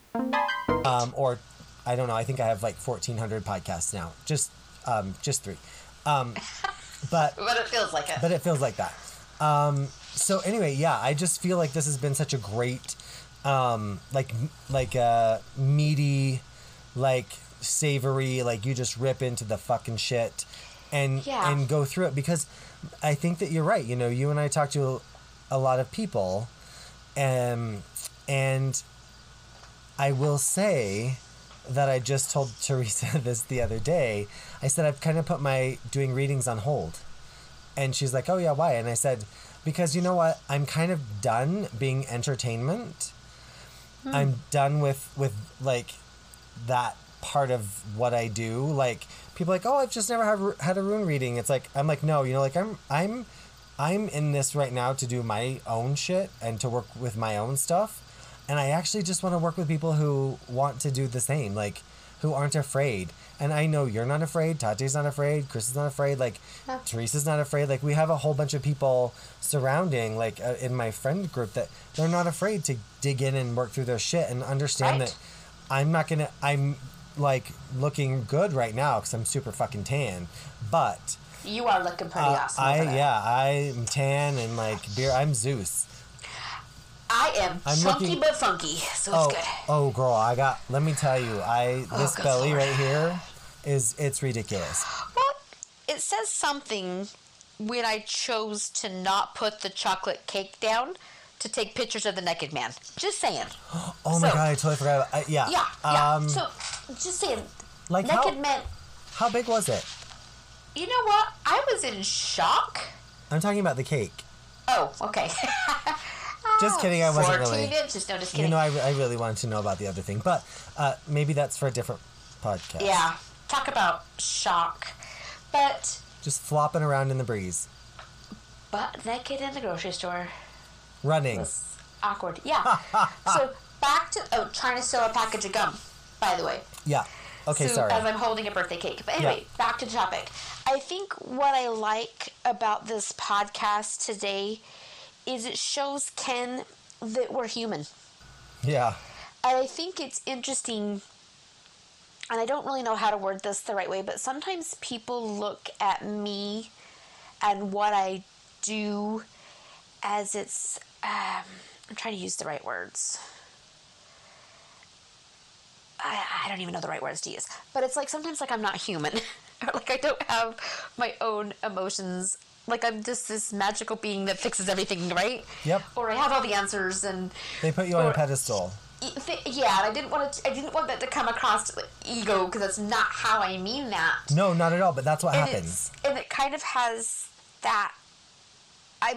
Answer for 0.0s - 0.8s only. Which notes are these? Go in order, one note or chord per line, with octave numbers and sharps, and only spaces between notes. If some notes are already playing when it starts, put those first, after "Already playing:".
A#3 C4
D5 G#5 A5 B5 C6 D#6
B5 C6 G6
G1 B3 D#4 E4 A#4 C6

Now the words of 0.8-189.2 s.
um or i don't know i think i have like 1400 podcasts now. Just um just three. Um but but it feels like it. but it feels like that. Um, so anyway, yeah, I just feel like this has been such a great, um, like like uh, meaty, like savory, like you just rip into the fucking shit, and Yeah. and go through it because I think that you're right. You know, you and I talk to a, a lot of people, and and I will say that I just told Teresa this the other day. I said I've kind of put my doing readings on hold. And she's like, "Oh yeah, why?" And I said, "Because you know what? I'm kind of done being entertainment. I'm done with with like that part of what I do. Like people like, "Oh, I've just never had had a rune reading." It's like I'm like, "No, you know, like I'm I'm I'm in this right now to do my own shit and to work with my own stuff. And I actually just want to work with people who want to do the same, like who aren't afraid. And I know you're not afraid. Tati's not afraid. Chris is not afraid. Like No. Teresa's not afraid. Like we have a whole bunch of people surrounding, like uh, in my friend group, that they're not afraid to dig in and work through their shit and understand Right. that I'm not gonna. I'm like looking good right now because I'm super fucking tan, but. You are looking pretty Uh, awesome. I yeah, I'm tan and like beer. I'm Zeus. I am I'm chunky looking- but funky, so Oh, it's good. oh, girl, I got. Let me tell you, I this good belly lord. right here is it's ridiculous. Well, it says something when I chose to not put the chocolate cake down to take pictures of the naked man. Just saying. Oh my So- god, I totally forgot. About, uh, yeah, Yeah, yeah. Um, so, just saying. like naked how man. how big was it? You know what? I was in shock. I'm talking about the cake. Oh, okay. Just kidding, I wasn't really. inches. No, just kidding. You know, I, I really wanted to know about the other thing, but uh, maybe that's for a different podcast. yeah. Talk about shock. But, just flopping around in the breeze, but naked in the grocery store. running. was awkward. Yeah. so back to oh, trying to sell a package of gum. By the way, Yeah. Okay, so, sorry. As I'm holding a birthday cake. But anyway, back to the topic. I think what I like about this podcast today is it shows Kenn that we're human. yeah. And I think it's interesting, and I don't really know how to word this the right way, but sometimes people look at me and what I do as it's, um, I'm trying to use the right words. I, I don't even know the right words to use, but it's like sometimes like I'm not human, or like I don't have my own emotions. Like I'm just this magical being that fixes everything, right? Yep. Or I have all the answers and They put you on a pedestal. Th- yeah, and I didn't want to. I didn't want that to come across like ego because that's not how I mean that. No, not at all. But that's what and happens. and it kind of has that. I'm